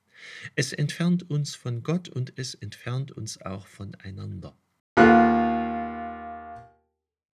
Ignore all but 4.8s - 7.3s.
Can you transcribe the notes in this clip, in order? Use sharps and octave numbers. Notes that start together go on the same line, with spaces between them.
D#2 B3 F4 F#6